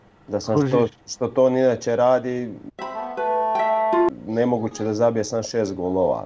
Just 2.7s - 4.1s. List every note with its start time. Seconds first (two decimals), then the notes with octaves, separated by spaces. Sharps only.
2.79 C4 E5 B5
2.94 A3
2.98 B3
3.17 A3 B4
3.55 E5 G5
3.93 F4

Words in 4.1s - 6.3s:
nemoguće da zabije sam šest golova.